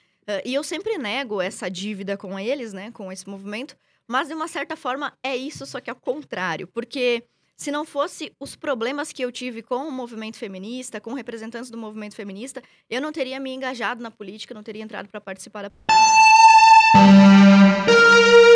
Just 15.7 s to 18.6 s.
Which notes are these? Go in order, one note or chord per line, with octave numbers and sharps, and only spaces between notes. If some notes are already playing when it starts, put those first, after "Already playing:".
A5
G3
A#4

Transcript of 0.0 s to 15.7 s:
Ah, e eu sempre nego essa dívida com eles, né? Com esse movimento. Mas, de uma certa forma, é isso, só que ao contrário. Porque se não fosse os problemas que eu tive com o movimento feminista, com representantes do movimento feminista, eu não teria me engajado na política, não teria entrado para participar da